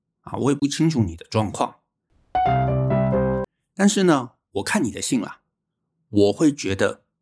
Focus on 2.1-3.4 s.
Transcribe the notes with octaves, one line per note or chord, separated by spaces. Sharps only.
F#5
C2 F5
C2 D5
G3 E5
C2 C5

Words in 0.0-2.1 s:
啊，我也不清楚你的状况。